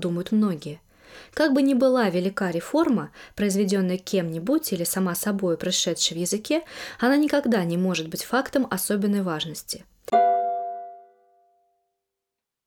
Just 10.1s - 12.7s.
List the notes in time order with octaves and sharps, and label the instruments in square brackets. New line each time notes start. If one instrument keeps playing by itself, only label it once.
[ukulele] G4 B4 F5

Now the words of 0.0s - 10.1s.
думают многие– Как бы ни была велика реформа, произведенная кем-нибудь или сама собой происшедшей в языке, она никогда не может быть фактом особенной важности.